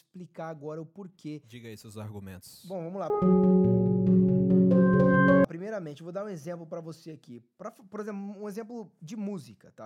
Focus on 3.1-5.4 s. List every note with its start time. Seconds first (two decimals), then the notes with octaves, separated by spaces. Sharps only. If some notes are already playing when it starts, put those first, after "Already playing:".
Already playing: G#4
3.22 F#3
3.43 F#3
3.64 A#2
3.86 C#3
4.07 F#3
4.28 C#3
4.50 F#3
4.71 F#3 C5
4.93 C#3
5.00 C5
5.14 C#3
5.28 C#5